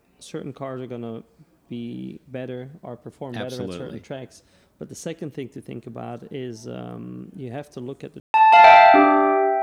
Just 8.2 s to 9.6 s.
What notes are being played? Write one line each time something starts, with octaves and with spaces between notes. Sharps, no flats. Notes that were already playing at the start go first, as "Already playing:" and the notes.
A5
F5 A5
E5 G5
D4 G4